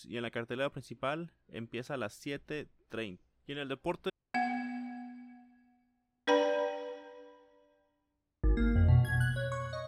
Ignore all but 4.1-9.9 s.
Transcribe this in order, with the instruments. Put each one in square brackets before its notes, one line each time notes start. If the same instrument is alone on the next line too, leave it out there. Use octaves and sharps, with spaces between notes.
[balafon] B3 F#5
D4 B4 D5 G5 A#5 B5
[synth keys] G#1
A#3
F2
B2
G#6
F#6
C#5
C#6
D#5